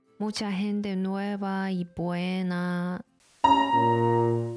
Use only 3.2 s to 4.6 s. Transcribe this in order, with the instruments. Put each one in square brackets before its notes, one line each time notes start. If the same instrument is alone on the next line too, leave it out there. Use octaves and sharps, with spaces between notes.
[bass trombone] C#4 [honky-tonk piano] A#5
[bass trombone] A#2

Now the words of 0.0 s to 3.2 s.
mucha gente nueva y buena